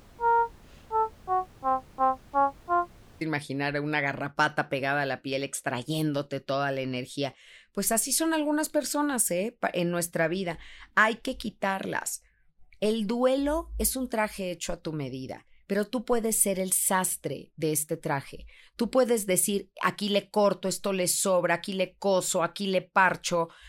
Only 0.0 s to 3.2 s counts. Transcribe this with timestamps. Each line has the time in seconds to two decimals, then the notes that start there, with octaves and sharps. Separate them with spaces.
0.21 A#4
0.93 A4
1.28 F#4
1.64 C4
1.99 C4
2.35 C#4
2.70 F4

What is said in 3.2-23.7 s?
imaginar una garrapata pegada a la piel extrayéndote toda la energía. Pues así son algunas personas, ¿eh? En nuestra vida. Hay que quitarlas. El duelo es un traje hecho a tu medida pero tú puedes ser el sastre de este traje. Tú puedes decir, aquí le corto, esto le sobra, aquí le coso, aquí le parcho,